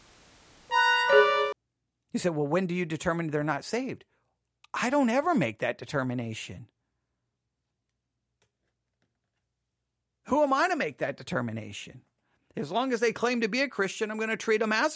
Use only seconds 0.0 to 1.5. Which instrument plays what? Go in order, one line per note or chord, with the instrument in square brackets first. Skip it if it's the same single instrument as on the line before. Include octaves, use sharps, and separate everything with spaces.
[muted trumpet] B4 [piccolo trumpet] A#5
[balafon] G#4 C#5 [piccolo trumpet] D5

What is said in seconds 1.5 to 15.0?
You said well when do you determine they're not saved i don't ever make that determination Who am I to make that determination? As long as they claim to be a Christian, I'm going to treat them as